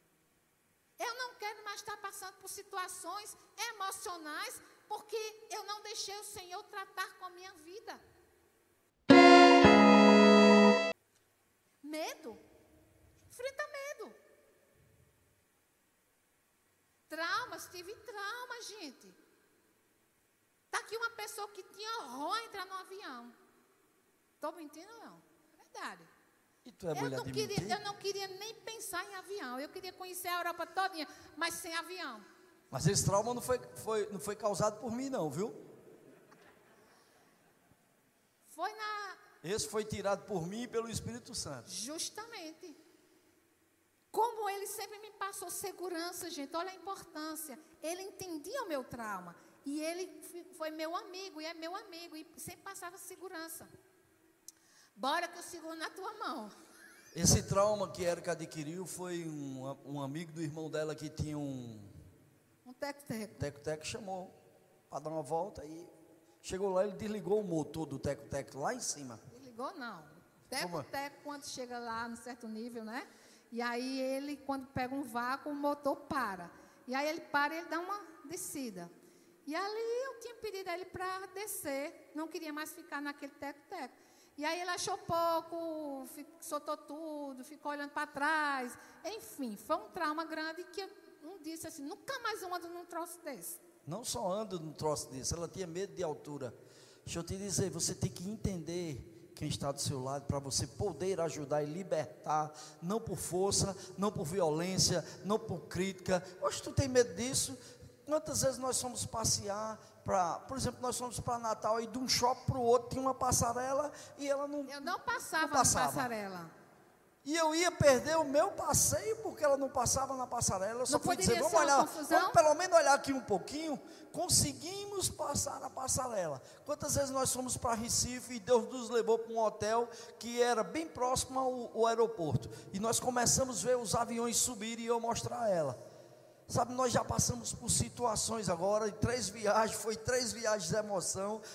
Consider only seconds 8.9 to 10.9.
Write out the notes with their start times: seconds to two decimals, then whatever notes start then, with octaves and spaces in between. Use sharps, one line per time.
9.10 C#4 F4 B4 F5 A#5 B5
9.64 G#3 G#4 E5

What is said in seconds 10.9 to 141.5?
Medo. Enfrenta medo. Traumas, tive trauma, gente. Está aqui uma pessoa que tinha horror a entrar no avião. Estou mentindo não? É verdade. É eu, não queria, eu não queria nem pensar em avião. Eu queria conhecer a Europa todinha, mas sem avião. Mas esse trauma não foi, foi, não foi causado por mim, não, viu? Foi na. Esse foi tirado por mim e pelo Espírito Santo. Justamente. Como ele sempre me passou segurança, gente, olha a importância. Ele entendia o meu trauma. E ele foi meu amigo, e é meu amigo, e sempre passava segurança. Bora que eu seguro na tua mão. Esse trauma que Erika adquiriu foi um, um amigo do irmão dela que tinha um. Teco-teco. Teco-teco chamou para dar uma volta e chegou lá, ele desligou o motor do teco-teco lá em cima. Desligou não. Teco-teco, quando chega lá no certo nível, né? E aí ele, quando pega um vácuo, o motor para. E aí ele para e ele dá uma descida. E ali eu tinha pedido a ele para descer, não queria mais ficar naquele teco-teco. E aí ele achou pouco, soltou tudo, ficou olhando para trás. Enfim, foi um trauma grande que eu não disse assim, nunca mais eu ando num troço desse. Não só anda num troço desse, ela tinha medo de altura. Deixa eu te dizer, você tem que entender quem está do seu lado para você poder ajudar e libertar, não por força, não por violência, não por crítica. Hoje tu tem medo disso? Quantas vezes nós fomos passear para, por exemplo, nós fomos para Natal e de um shopping para o outro tinha uma passarela e ela não. Eu não passava, não passava. na passarela. E eu ia perder o meu passeio porque ela não passava na passarela. Eu só Não fui dizer, vamos olhar, vamos pelo menos olhar aqui um pouquinho. Conseguimos passar na passarela. Quantas vezes nós fomos para Recife e Deus nos levou para um hotel que era bem próximo ao, ao aeroporto. E nós começamos a ver os aviões subirem e eu mostrar a ela. Sabe, nós já passamos por situações agora, em três viagens, foi três viagens de emoção,